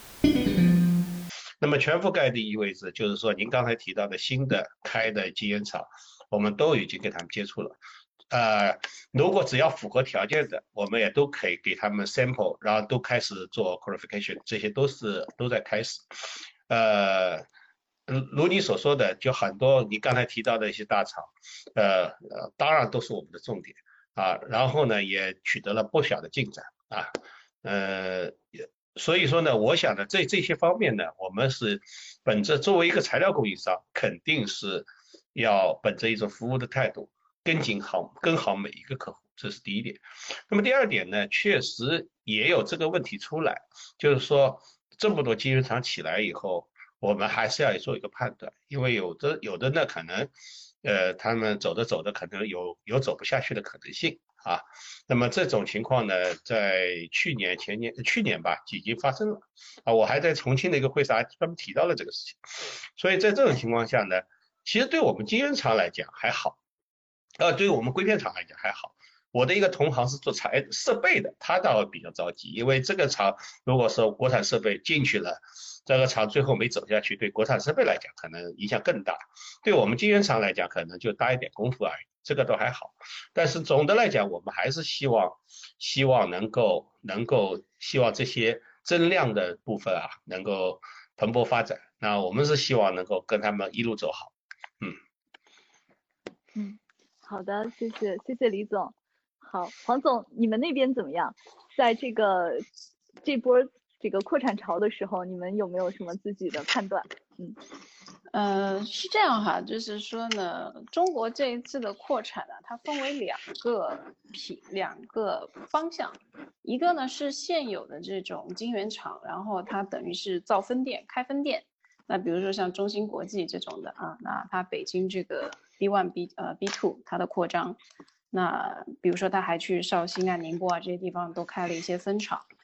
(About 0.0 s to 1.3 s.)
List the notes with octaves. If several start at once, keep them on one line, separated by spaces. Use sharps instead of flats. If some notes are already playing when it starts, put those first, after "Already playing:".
D4
B3
G3
F3